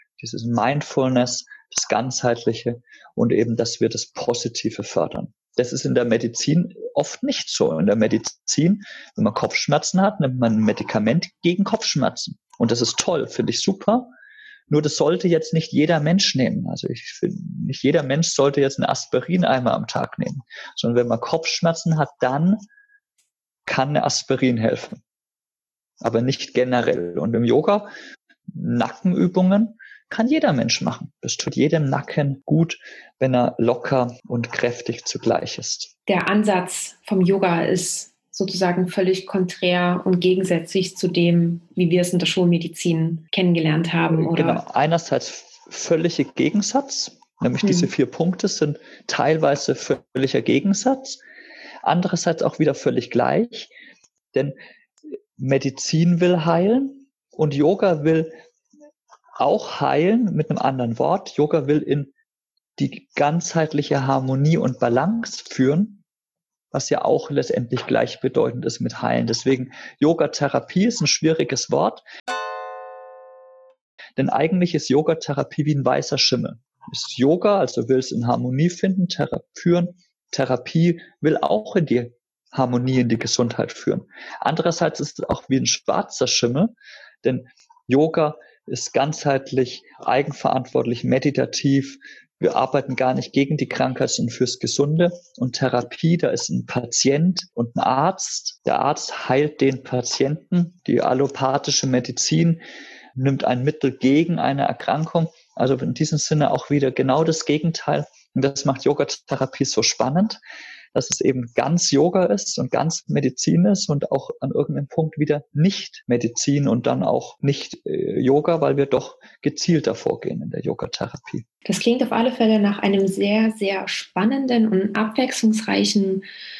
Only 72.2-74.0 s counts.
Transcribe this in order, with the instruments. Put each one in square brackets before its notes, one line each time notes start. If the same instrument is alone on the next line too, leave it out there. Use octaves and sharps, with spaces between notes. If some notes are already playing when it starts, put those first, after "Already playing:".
[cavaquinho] A4 C5 D#5 F#5